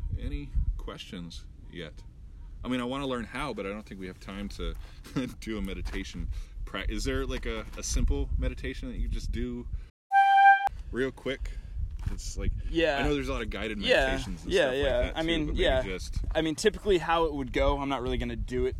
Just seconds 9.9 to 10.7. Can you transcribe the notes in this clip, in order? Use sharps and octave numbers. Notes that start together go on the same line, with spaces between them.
G5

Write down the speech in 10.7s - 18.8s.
real quick it's like Yeah. i know there's a lot of guided Yeah, meditations and yeah, stuff yeah. like that I too, mean, yeah. just I mean, typically how it would go, I'm not really going to do it